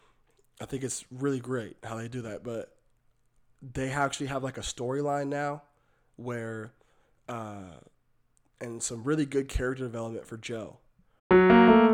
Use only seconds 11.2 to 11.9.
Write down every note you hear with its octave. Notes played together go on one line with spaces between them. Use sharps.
F#3
A#3
A3